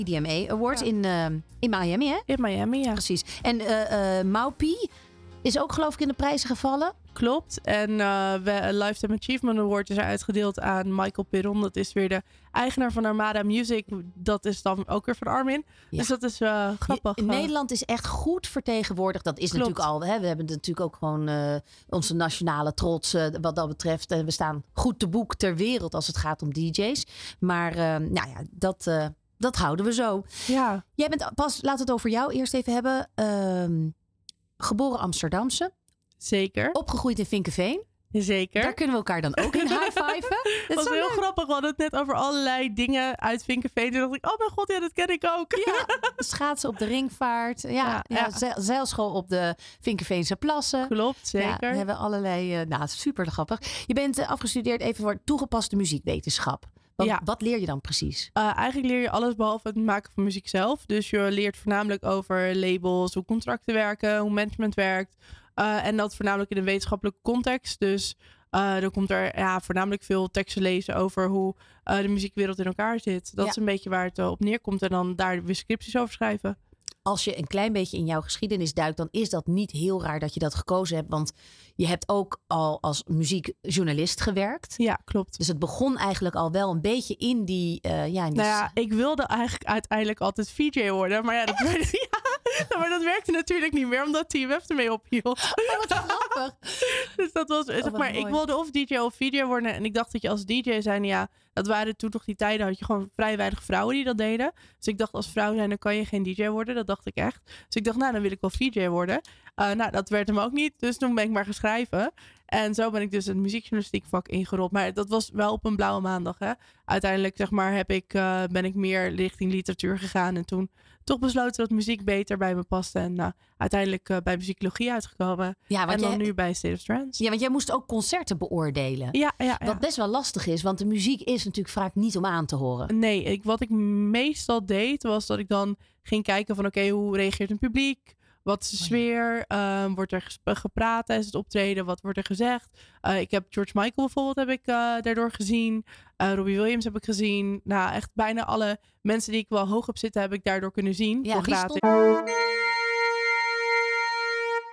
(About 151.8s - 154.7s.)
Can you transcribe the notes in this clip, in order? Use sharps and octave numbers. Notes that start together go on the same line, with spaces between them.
A3 E4
A#4 C7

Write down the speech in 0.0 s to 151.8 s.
EDMA Awards in, ehm, in Miami, hè? In Miami, ja. Precies. En eh Maupi is ook geloof ik in de prijzen gevallen. Klopt. En eh, we, een Lifetime Achievement Award is er uitgedeeld aan Michael Perron. Dat is weer de eigenaar van Armada Music. Dat is dan ook weer van Armin. Dus dat is eh, grappig. In Nederland is echt goed vertegenwoordigd. Dat is Klopt. natuurlijk al. Hè, we hebben natuurlijk ook gewoon eh, onze nationale trots eh, wat dat betreft. Eh, we staan goed te boek ter wereld als het gaat om DJ's. Maar eh, nou ja, dat, eh, dat houden we zo. Ja. Jij bent pas, laten we het over jou eerst even hebben. Geboren Amsterdamse. Zeker. Opgegroeid in Vinkenveen. Zeker. Daar kunnen we elkaar dan ook in high-fiven. Dat was heel grappig. We hadden het net over allerlei dingen uit Vinkenveen. Toen dacht ik, oh mijn god, ja, dat ken ik ook. Ja, schaatsen op de ringvaart. Ja, ja, ja. zeil- zeilschool op de Vinkenveense plassen. Klopt, zeker. Ja, we hebben allerlei, eh, nou, super grappig. Je bent eh, afgestudeerd even voor toegepaste muziekwetenschap. Wat, Ja. wat leer je dan precies? Uh, eigenlijk leer je alles behalve het maken van muziek zelf. Dus je leert voornamelijk over labels, hoe contracten werken, hoe management werkt. Uh, en dat voornamelijk in een wetenschappelijke context. Dus uh, dan komt er ja, voornamelijk veel teksten lezen over hoe de muziekwereld in elkaar zit. Dat Ja. is een beetje waar het op neerkomt. En dan daar weer scripties over schrijven. Als je een klein beetje in jouw geschiedenis duikt, dan is dat niet heel raar dat je dat gekozen hebt. Want je hebt ook al als muziekjournalist gewerkt. Ja, klopt. Dus het begon eigenlijk al wel een beetje in die. eh, ja, in die Nou ja, ik wilde eigenlijk uiteindelijk altijd VJ worden. Maar ja, dat, werkte, ja, maar dat werkte natuurlijk niet meer, omdat TMF ermee ophield. Oh, wat grappig. dus dat was, zeg wat maar, ik wilde of DJ of VJ worden. En ik dacht dat je als DJ zijn, ja, dat waren toen nog die tijden, had je gewoon vrij weinig vrouwen die dat deden. Dus ik dacht, als vrouw zijn, dan kan je geen DJ worden. Dat dacht ik echt. Dus ik dacht, nou, dan wil ik wel VJ worden. Uh, nou, dat werd hem ook niet. Dus toen ben ik maar gaan schrijven. En zo ben ik dus het muziekjournalistiek vak ingerold. Maar dat was wel op een blauwe maandag. Hè. Uiteindelijk zeg maar, heb ik, uh, ben ik meer richting literatuur gegaan. En toen toch besloten dat muziek beter bij me paste. En uh, uiteindelijk uh, bij muzikologie uitgekomen. Ja, en dan jij- nu bij State of Trance. Ja, want jij moest ook concerten beoordelen. Ja, ja, ja. Wat best wel lastig is, want de muziek is natuurlijk vaak niet om aan te horen. Nee, ik, wat ik meestal deed, was dat ik dan ging kijken van oké, hoe reageert een publiek? Wat is de sfeer? Ehm, wordt er gepraat tijdens het optreden? Wat wordt er gezegd? Eh, ik heb George Michael bijvoorbeeld heb ik, eh, daardoor gezien. Eh, Robbie Williams heb ik gezien. Nou, echt bijna alle mensen die ik wel hoog heb zitten, heb ik daardoor kunnen zien. Ja, voor wie gratis.